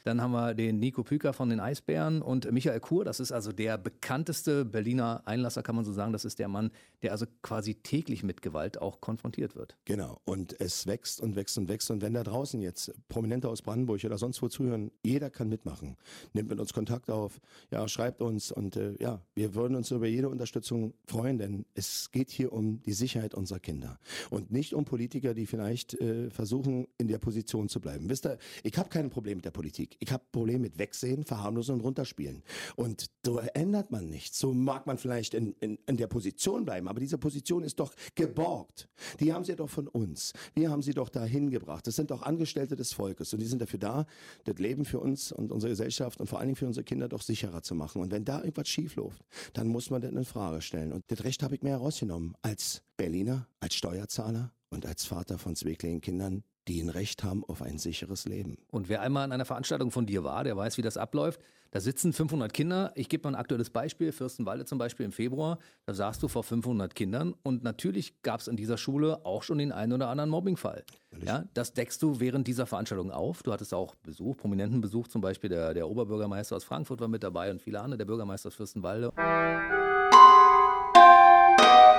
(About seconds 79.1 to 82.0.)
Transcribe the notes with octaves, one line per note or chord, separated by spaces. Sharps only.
E3 G3
G4 G#4 F#5
B5 C6
F4 G5
G#2 B4 D#5 F#5 D6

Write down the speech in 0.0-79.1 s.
Dann haben wir den Nico Püker von den Eisbären und Michael Kur, das ist also der bekannteste Berliner Einlasser, kann man so sagen. Das ist der Mann, der also quasi täglich mit Gewalt auch konfrontiert wird. Genau. Und es wächst und wächst und wächst. Und wenn da draußen jetzt Prominente aus Brandenburg oder sonst wo zuhören, jeder kann mitmachen. Nimmt mit uns Kontakt auf, ja, schreibt uns und äh, ja, wir würden uns über jede Unterstützung freuen, denn es geht hier um die Sicherheit unserer Kinder und nicht um Politiker, die vielleicht äh, versuchen, in der Position zu bleiben. Wisst ihr, ich habe kein Problem mit der Politik. Ich habe Probleme mit Wegsehen, Verharmlosen und Runterspielen. Und so ändert man nichts. So mag man vielleicht in, in, in der Position bleiben, aber diese Position ist doch geborgt. Die haben sie doch von uns. Wir haben sie doch dahin gebracht. Das sind doch Angestellte des Volkes und die sind dafür da, das Leben für uns und unsere Gesellschaft und vor allen Dingen für unsere Kinder doch sicherer zu machen. Und wenn da irgendwas schief läuft, dann muss man das in Frage stellen. Und das Recht habe ich mir herausgenommen. Als Berliner, als Steuerzahler und als Vater von zwei kleinen Kindern, die ein Recht haben auf ein sicheres Leben. Und wer einmal an einer Veranstaltung von dir war, der weiß, wie das abläuft. Da sitzen 500 Kinder. Ich gebe mal ein aktuelles Beispiel. Fürstenwalde zum Beispiel im Februar. Da saßt du vor 500 Kindern. Und natürlich gab es in dieser Schule auch schon den einen oder anderen Mobbingfall. Ja, das deckst du während dieser Veranstaltung auf. Du hattest auch Besuch, prominenten Besuch. Zum Beispiel der, der Oberbürgermeister aus Frankfurt war mit dabei und viele andere. Der Bürgermeister aus Fürstenwalde.